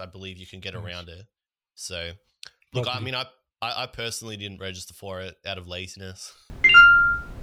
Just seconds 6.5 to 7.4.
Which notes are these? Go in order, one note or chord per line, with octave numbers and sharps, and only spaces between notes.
C7
F7
F6